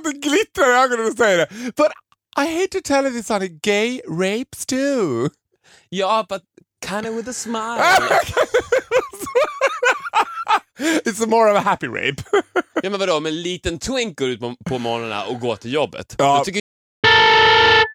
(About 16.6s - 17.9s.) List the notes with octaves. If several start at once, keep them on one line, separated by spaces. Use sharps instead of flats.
A4 A#4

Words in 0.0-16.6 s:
det glittrar i ögonen när du säger det. But I hate to tell you this honey, gay rapes too. ja, but kinda with a smile. It's more of a happy rape. ja, men vadå, om en liten twink går ut på, morgnarna och går till jobbet. Ja. Jag tycker